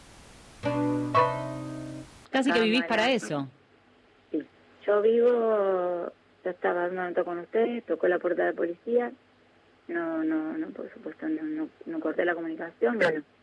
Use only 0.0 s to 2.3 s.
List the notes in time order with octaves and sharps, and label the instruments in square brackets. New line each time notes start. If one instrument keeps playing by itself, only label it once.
[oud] B2 D4
[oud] C3 D#4 E5 [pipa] D4 B4 C#6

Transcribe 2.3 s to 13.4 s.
Casi que vivís para eso. Sí. Yo vivo, yo estaba dando una nota con ustedes, tocó la puerta de policía, no, no, no, por supuesto, no, no, no corté la comunicación, bueno,